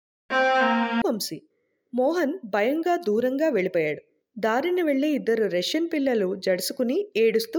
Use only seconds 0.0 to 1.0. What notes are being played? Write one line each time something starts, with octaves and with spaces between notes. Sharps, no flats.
C4
A#3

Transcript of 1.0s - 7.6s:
వంశీ. మోహన్ భయంగా దూరంగా వెళ్ళిపోయాడు. దారిన వెళ్ళి ఇద్దరు రష్యన్ పిల్లలు జడుసుకుని ఏడుస్తూ